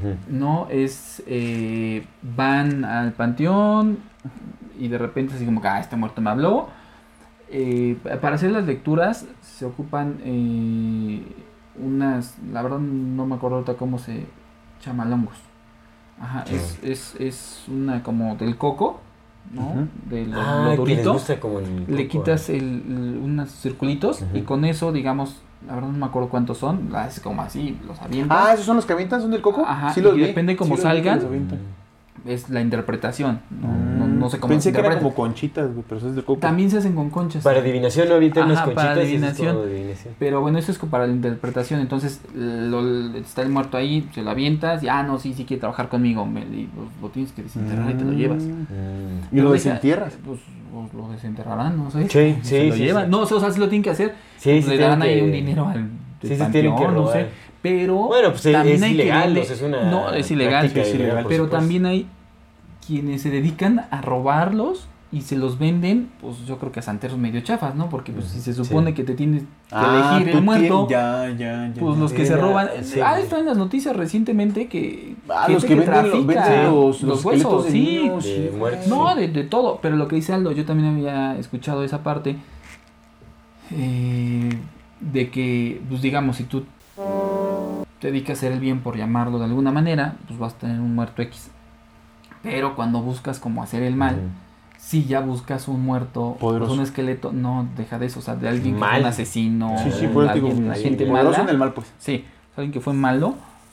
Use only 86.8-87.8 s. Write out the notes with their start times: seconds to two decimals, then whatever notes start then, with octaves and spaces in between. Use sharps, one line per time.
86.98 G2 F#3 G3 A3 D4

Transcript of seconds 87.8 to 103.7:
te dedicas a hacer el bien por llamarlo de alguna manera, pues vas a tener un muerto X. Pero cuando buscas como hacer el mal, si ya buscas un muerto, pues un esqueleto, no deja de eso, o sea, de alguien que Mal. fue un asesino, Sí, sí, digo, alguien- la sí, gente mala. en el mal, pues. Sí, alguien que fue malo